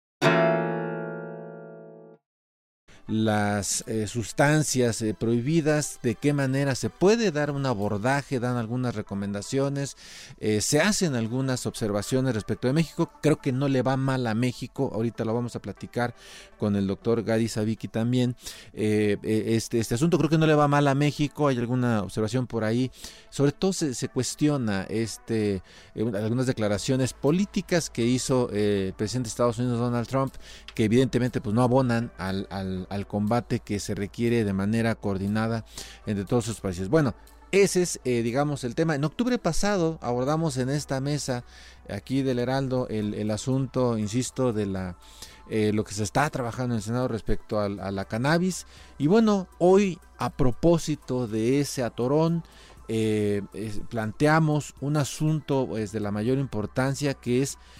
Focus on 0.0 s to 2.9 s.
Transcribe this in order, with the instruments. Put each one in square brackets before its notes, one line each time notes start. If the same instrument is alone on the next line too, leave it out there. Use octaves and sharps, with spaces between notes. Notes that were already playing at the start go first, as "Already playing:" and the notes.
[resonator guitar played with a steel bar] E3 A3 A#3 C#4 F4 F#4